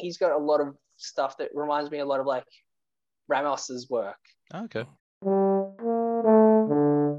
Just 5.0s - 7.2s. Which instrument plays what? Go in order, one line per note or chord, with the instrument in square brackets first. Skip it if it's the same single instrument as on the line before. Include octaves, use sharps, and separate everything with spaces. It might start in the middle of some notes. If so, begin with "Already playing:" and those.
[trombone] G3
A#3
A3
D3